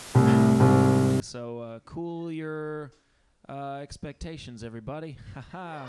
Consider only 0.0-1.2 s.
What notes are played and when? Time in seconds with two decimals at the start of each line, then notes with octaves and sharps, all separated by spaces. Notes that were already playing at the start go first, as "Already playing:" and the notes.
0.15 C2 A2
0.60 C2 G#2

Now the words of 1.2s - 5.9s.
so uh, cool your uh, expectations, everybody.